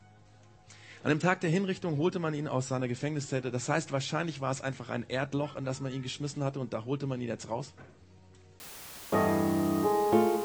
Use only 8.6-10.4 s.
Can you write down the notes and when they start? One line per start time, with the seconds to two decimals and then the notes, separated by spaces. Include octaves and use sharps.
9.12 E2 G2 A3 D#5
9.84 G#3
10.12 A3 F4